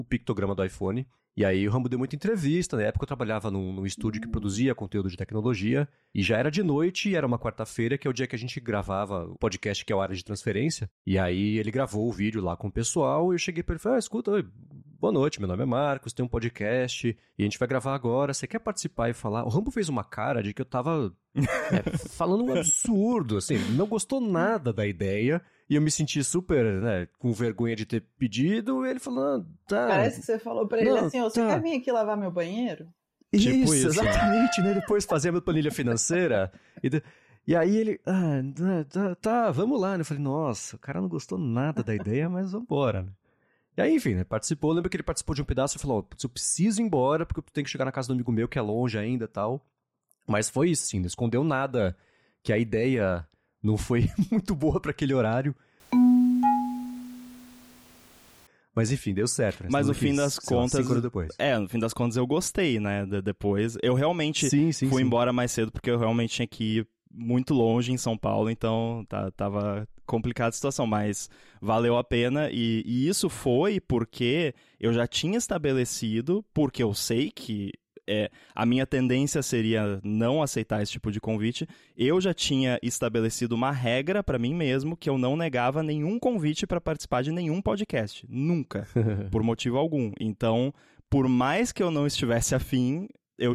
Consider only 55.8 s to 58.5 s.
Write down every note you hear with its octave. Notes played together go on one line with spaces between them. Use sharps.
B3
G#5